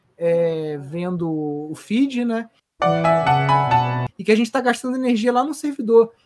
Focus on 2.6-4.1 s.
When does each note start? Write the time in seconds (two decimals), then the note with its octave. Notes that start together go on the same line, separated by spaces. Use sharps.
2.82 E3 D5 F#5
3.04 E5 G#5
3.27 C#3 F#5 A5
3.49 G#5 B5
3.71 B2 F#5 A5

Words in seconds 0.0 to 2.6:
é, vendo o feed, né?